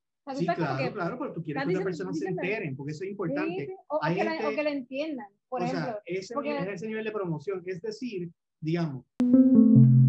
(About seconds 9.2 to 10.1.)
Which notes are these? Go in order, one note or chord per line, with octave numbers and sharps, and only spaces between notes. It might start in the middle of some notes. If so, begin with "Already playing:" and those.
Already playing: B3
C4
A3
C3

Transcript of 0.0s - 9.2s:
O sea, Sí, claro, que, claro, pero tú quieres que otras personas se enteren, porque eso es sí, importante. sí, o, o Hay que la- gente- o que lo entiendan, por o ejemplo. sea, ese, porque- nivel- ese nivel de promoción. Es decir, digamos,